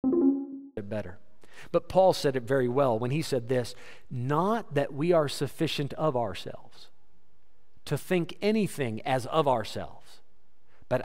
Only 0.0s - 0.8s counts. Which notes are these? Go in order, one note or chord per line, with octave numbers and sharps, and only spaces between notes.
C4
F4
C#4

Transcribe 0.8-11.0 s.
it better. But Paul said it very well when he said this not that we are sufficient of ourselves to think anything as of ourselves, but